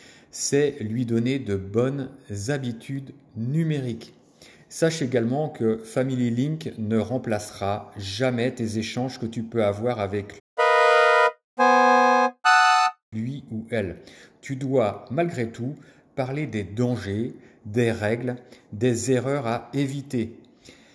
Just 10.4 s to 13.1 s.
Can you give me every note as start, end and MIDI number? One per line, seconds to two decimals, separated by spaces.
10.58 11.26 70
10.58 11.26 71
10.58 11.26 75
10.58 11.26 77
10.58 11.26 83
11.59 12.25 59
11.59 12.25 72
11.59 12.25 80
12.45 12.86 78
12.45 12.86 81
12.45 12.86 87
12.45 12.86 88
12.45 12.86 90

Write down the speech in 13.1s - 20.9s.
lui ou elle. Tu dois malgré tout parler des dangers, des règles, des erreurs à éviter.